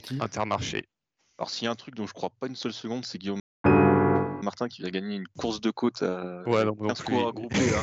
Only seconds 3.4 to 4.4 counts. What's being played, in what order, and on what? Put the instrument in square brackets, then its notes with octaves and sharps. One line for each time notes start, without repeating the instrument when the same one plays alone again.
[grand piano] G1 G2 C#3 F#3 G3 D#7